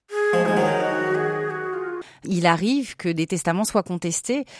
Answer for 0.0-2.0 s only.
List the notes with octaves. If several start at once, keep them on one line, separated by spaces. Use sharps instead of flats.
G#4
F3 G#3
G#3 D#4
D#3 F#3
D#4
F#4
G#4
F#4
F4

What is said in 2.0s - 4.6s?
Il arrive que des testaments soient contestés.